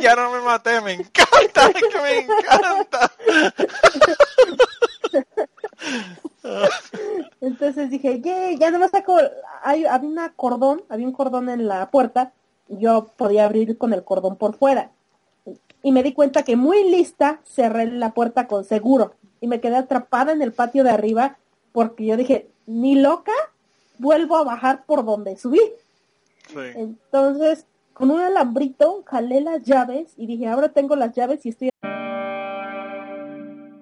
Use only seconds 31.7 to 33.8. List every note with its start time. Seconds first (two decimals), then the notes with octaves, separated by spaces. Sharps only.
31.84 D3 G3 G#3 A#3 D#5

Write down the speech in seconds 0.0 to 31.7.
Ya no me maté, me encanta, es que me encanta. Entonces dije, "Yay, ya no me saco, hay, había un cordón, había un cordón en la puerta, y yo podía abrir con el cordón por fuera. Y me di cuenta que muy lista cerré la puerta con seguro y me quedé atrapada en el patio de arriba porque yo dije, ni loca, vuelvo a bajar por donde subí. Sí. Entonces, con un alambrito, jalé las llaves y dije, ahora tengo las llaves y estoy